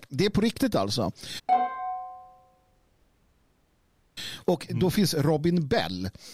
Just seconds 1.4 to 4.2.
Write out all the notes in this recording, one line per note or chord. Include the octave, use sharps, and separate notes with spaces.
C5 F#5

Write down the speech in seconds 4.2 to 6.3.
Och då finns Robin Bell.